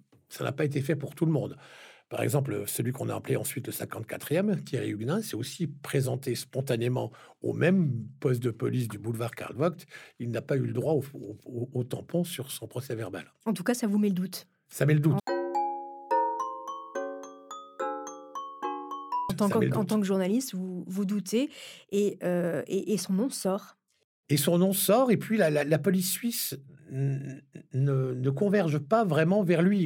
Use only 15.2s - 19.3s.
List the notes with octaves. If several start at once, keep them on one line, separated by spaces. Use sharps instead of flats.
C#4 F4 A#4 C#5 G5
G#5
E4 A4 C5 A#5
C6
C#6
C#4 F#4 A4 C#5 D6
D6
D#6
D4 F#4 A4 C5 E6
D6
C#6
D4 F#4 A#4 C#6
C#6
B5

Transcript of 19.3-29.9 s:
En tant, que, En tant que journaliste, vous, vous doutez euh, et, et, son nom sort. Et son nom sort, et puis la, police suisse ne, converge pas vraiment vers lui.